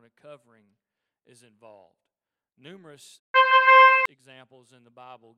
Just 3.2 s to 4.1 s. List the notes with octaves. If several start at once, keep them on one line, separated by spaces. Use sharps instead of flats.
C5
C5
C5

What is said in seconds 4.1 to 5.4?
examples in the Bible